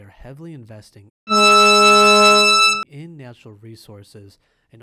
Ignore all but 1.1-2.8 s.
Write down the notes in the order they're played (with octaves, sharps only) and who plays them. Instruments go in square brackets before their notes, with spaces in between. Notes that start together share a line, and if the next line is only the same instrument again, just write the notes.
[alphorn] G#3 [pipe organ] E6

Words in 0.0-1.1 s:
are heavily investing